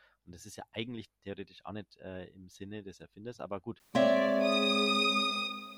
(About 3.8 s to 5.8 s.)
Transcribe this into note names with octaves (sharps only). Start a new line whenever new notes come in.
G#3 C4 C#5 D5 E5
D#6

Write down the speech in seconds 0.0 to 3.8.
Und das ist ja eigentlich theoretisch auch nicht äh, im Sinne des Erfinders, aber gut.